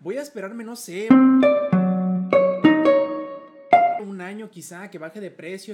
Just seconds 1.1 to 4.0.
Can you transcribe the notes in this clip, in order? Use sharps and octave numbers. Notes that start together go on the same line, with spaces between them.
C4
D5
F#3
C#5
D#4
C#5
F5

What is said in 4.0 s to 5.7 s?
un año quizá que baje de precio,